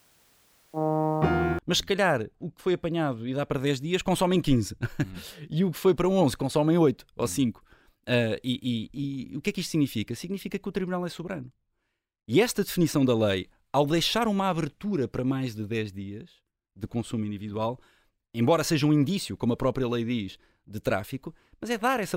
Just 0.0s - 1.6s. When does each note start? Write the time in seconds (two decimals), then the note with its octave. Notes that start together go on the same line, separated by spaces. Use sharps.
0.76 D#3
1.22 E2 F4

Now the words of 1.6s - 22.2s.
Mas se calhar o que foi apanhado e dá para 10 dias consomem 15. e o que foi para 11 consomem 8 ou 5. Ah, e, e- e o que é que isto significa? Significa que o Tribunal é soberano. E esta definição da lei, ao deixar uma abertura para mais de 10 dias de consumo individual, embora seja um indício, como a própria lei diz, de tráfico, mas é dar essa